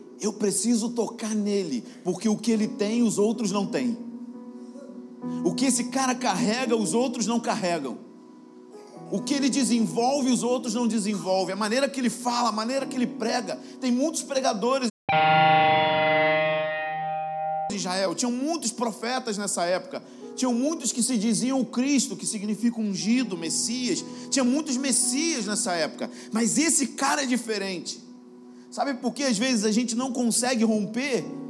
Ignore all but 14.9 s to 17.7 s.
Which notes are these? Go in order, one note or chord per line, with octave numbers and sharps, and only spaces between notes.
D#5 G5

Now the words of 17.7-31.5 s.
em Israel, tinham muitos profetas nessa época. Tinham muitos que se diziam o Cristo, que significa ungido, Messias. Tinha muitos Messias nessa época. Mas esse cara é diferente. Sabe por que às vezes a gente não consegue romper?